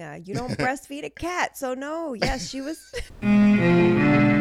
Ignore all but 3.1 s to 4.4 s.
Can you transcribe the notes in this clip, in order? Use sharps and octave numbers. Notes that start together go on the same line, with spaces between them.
B2 G#3
B2
B2 F3
G#3
B2 D3
G#3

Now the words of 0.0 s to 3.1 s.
Uh, You don't breastfeed a cat. So, no. Yes, she was.